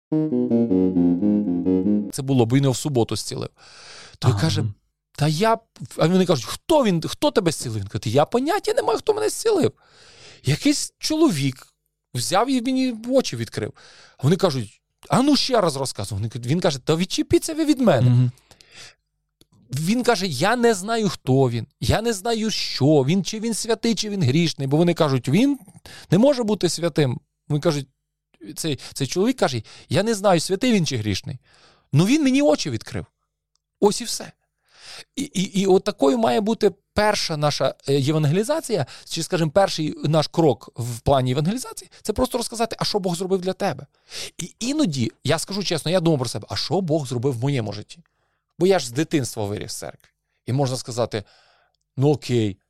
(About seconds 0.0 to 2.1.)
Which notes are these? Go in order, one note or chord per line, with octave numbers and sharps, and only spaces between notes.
D#3
B2
A#2
F#2
F2
G#2
F2
F#2
G#2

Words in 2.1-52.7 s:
це було, бо він його в суботу зцілив. Той каже: та я. А вони кажуть, хто він, хто тебе зцілив? Він каже, я поняття не маю, хто мене зцілив. Якийсь чоловік взяв і мені очі відкрив. А вони кажуть, а ну ще раз розказуй. Він каже, та відчепіться ви від мене. Він каже: Я не знаю, хто він, я не знаю, що він, чи він святий, чи він грішний. Бо вони кажуть, він не може бути святим. Вони кажуть, цей цей чоловік каже: Я не знаю, святий він чи грішний. Ну він мені очі відкрив. Ось і все. І і, і от такою має бути перша наша е, євангелізація, чи, скажімо, перший наш крок в плані євангелізації це просто розказати, а що Бог зробив для тебе. І іноді, я скажу чесно, я думав про себе, а що Бог зробив в моєму житті? Бо я ж з дитинства виріс в церкві. І можна сказати: ну окей,